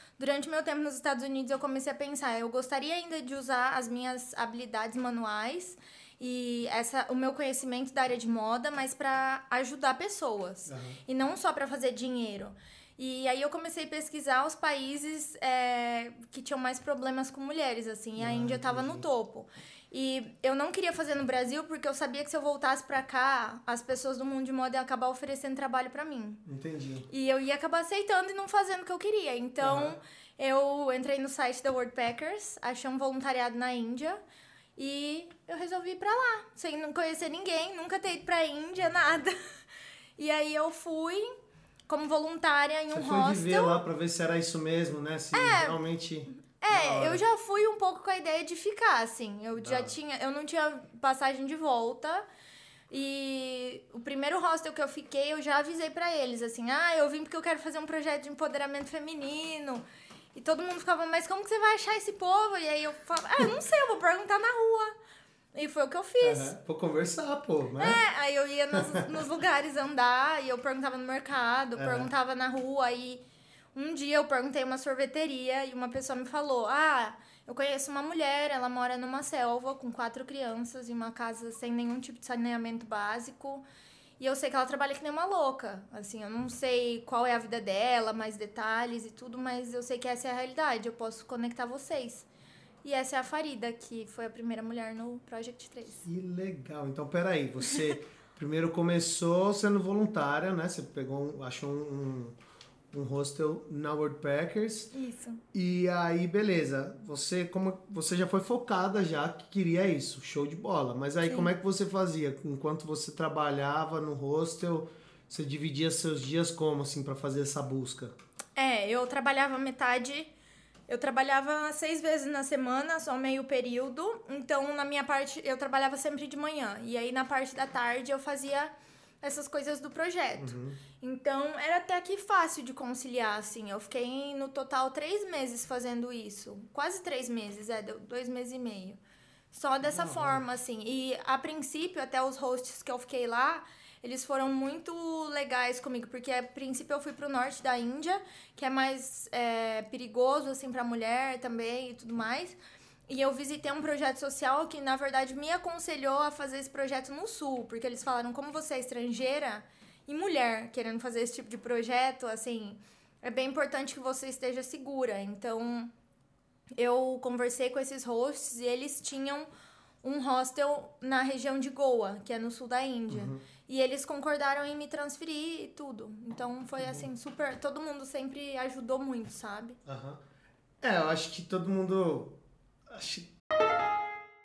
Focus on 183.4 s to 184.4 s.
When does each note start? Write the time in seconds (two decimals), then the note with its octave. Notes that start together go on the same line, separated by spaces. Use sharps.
183.51 D#5
183.60 A4
183.70 F5
183.79 G#4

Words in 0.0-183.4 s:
durante meu tempo nos Estados Unidos eu comecei a pensar, eu gostaria ainda de usar as minhas habilidades manuais e essa o meu conhecimento da área de moda, mas para ajudar pessoas uhum. e não só para fazer dinheiro. E aí eu comecei a pesquisar os países é, que tinham mais problemas com mulheres, assim, e a ah, Índia estava no topo. E eu não queria fazer no Brasil porque eu sabia que se eu voltasse para cá, as pessoas do mundo de moda iam acabar oferecendo trabalho para mim. Entendi. E eu ia acabar aceitando e não fazendo o que eu queria. Então, uhum. eu entrei no site da Worldpackers, achei um voluntariado na Índia. E eu resolvi ir pra lá, sem não conhecer ninguém, nunca ter ido pra Índia, nada. E aí eu fui, como voluntária em um Você foi hostel. viver lá pra ver se era isso mesmo, né? Se é, realmente. É, eu já fui um pouco com a ideia de ficar, assim. Eu já tinha. Eu não tinha passagem de volta. E o primeiro hostel que eu fiquei, eu já avisei para eles, assim, ah, eu vim porque eu quero fazer um projeto de empoderamento feminino. E todo mundo ficava, mas como que você vai achar esse povo? E aí eu falava, ah, eu não sei, eu vou perguntar na rua. E foi o que eu fiz. Uhum. Vou conversar, pô. Né? É, aí eu ia nos, nos lugares andar e eu perguntava no mercado, uhum. perguntava na rua. E um dia eu perguntei uma sorveteria e uma pessoa me falou: Ah, eu conheço uma mulher, ela mora numa selva com quatro crianças em uma casa sem nenhum tipo de saneamento básico. E eu sei que ela trabalha que nem uma louca. Assim, eu não sei qual é a vida dela, mais detalhes e tudo, mas eu sei que essa é a realidade. Eu posso conectar vocês. E essa é a Farida, que foi a primeira mulher no Project 3. Que legal. Então, peraí, você primeiro começou sendo voluntária, né? Você pegou, um, achou um, um, hostel na Worldpackers. Isso. E aí, beleza. Você, como, você já foi focada já que queria isso, show de bola. Mas aí, Sim. como é que você fazia? Enquanto você trabalhava no hostel, você dividia seus dias como, assim, para fazer essa busca? É, eu trabalhava metade eu trabalhava seis vezes na semana, só meio período. Então, na minha parte, eu trabalhava sempre de manhã. E aí, na parte da tarde, eu fazia essas coisas do projeto. Uhum. Então, era até que fácil de conciliar, assim. Eu fiquei, no total, três meses fazendo isso. Quase três meses, é, dois meses e meio. Só dessa forma, assim. E, a princípio, até os hosts que eu fiquei lá, eles foram muito legais comigo, porque a princípio eu fui pro norte da Índia, que é mais é, perigoso, assim, pra mulher também e tudo mais. E eu visitei um projeto social que, na verdade, me aconselhou a fazer esse projeto no Sul, porque eles falaram, como você é estrangeira e mulher querendo fazer esse tipo de projeto, assim, é bem importante que você esteja segura. Então, eu conversei com esses hosts e eles tinham um hostel na região de Goa, que é no sul da Índia. Uhum. E eles concordaram em me transferir e tudo. Então foi assim, super. Todo mundo sempre ajudou muito, sabe? Uhum. É, eu acho que todo mundo Acho,